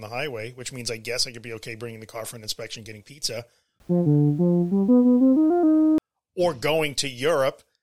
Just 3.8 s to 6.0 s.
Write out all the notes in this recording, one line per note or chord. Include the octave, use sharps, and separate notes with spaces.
F3
D3
F3
G3
B3
B3
C4
D#4
F4
D#4